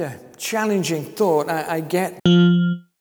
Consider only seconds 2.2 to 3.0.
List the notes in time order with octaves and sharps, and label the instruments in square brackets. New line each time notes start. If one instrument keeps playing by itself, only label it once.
[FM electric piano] F3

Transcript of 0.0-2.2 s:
a challenging thought, I, I get